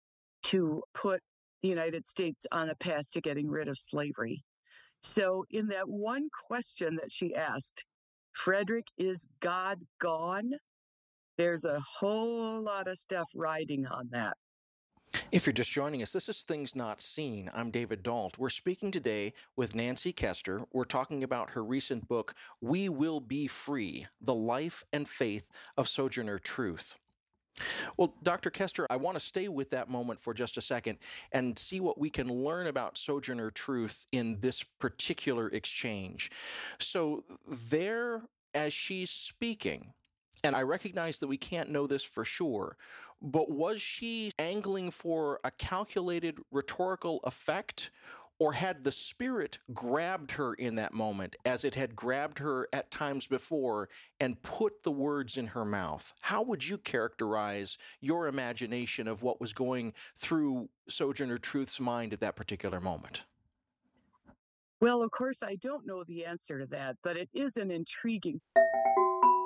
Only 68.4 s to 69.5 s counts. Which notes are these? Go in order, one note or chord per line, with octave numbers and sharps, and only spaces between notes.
E5
G5
G5
F#4
B5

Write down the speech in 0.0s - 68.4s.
to put the United States on a path to getting rid of slavery. So, in that one question that she asked, Frederick, is God gone? There's a whole lot of stuff riding on that. If you're just joining us, this is Things Not Seen. I'm David Dault. We're speaking today with Nancy Koester. We're talking about her recent book, We Will Be Free The Life and Faith of Sojourner Truth. Well, Dr. Koester, I want to stay with that moment for just a second and see what we can learn about Sojourner Truth in this particular exchange. So, there, as she's speaking, and I recognize that we can't know this for sure, but was she angling for a calculated rhetorical effect? Or had the Spirit grabbed her in that moment as it had grabbed her at times before and put the words in her mouth? How would you characterize your imagination of what was going through Sojourner Truth's mind at that particular moment? Well, of course, I don't know the answer to that, but it is an intriguing